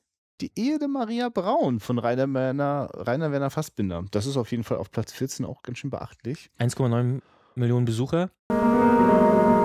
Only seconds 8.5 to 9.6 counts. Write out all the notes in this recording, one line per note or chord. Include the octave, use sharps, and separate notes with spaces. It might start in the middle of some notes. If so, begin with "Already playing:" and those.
Already playing: G#3 A#3
A#3
B3
A#3
F#3
G#3
G#3
A#3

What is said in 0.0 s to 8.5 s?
Die Ehe der Maria Braun von Rainer Werner, Rainer Werner Fassbinder. Das ist auf jeden Fall auf Platz 14 auch ganz schön beachtlich. 1,9 Millionen Besucher.